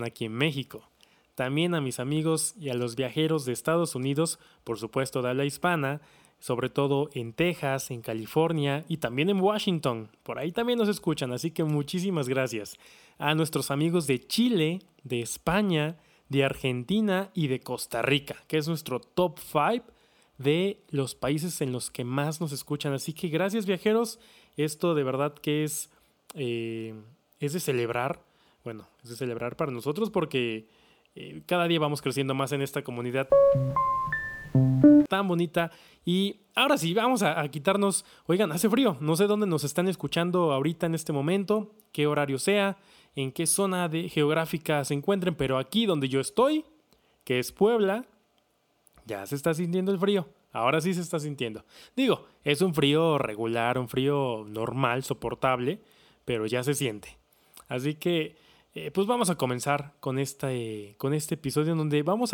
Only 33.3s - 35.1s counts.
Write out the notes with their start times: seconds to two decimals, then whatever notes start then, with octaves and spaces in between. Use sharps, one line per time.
33.32 C#5
33.55 C3
33.76 C6
34.12 A6
34.55 C3
34.84 D4